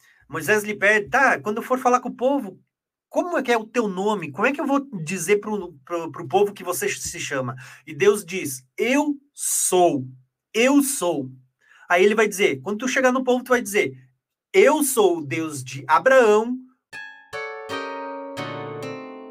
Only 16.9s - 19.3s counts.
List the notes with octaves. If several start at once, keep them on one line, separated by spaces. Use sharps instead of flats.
G#5 A5
A4 C#5 D5 F#5
C#4 G4 A#4 D#5 G5
A#2 D3 A3 D#4 F#4
C4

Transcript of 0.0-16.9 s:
Moisés lhe pede, tá, quando eu for falar com o povo, como é que é o teu nome? Como é que eu vou dizer para o povo que você se chama? E Deus diz, eu sou, eu sou. Aí ele vai dizer, quando tu chegar no povo, tu vai dizer, eu sou o Deus de Abraão,